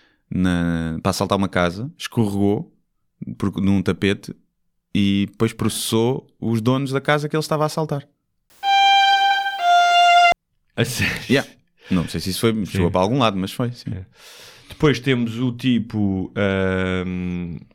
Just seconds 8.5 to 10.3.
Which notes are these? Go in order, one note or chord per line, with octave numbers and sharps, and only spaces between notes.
G5
F5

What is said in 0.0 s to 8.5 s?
na- para assaltar uma casa, escorregou por, num tapete e depois processou os donos da casa que ele estava a assaltar.